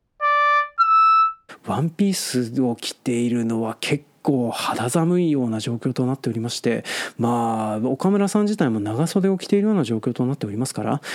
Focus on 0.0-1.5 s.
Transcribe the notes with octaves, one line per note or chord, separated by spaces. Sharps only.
D5
E6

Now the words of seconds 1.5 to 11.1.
ワンピースを着ているのは結構構肌寒いような状況となっておりまして、まあ、岡村さん自体も長袖を着ているような状況となっておりますから、ま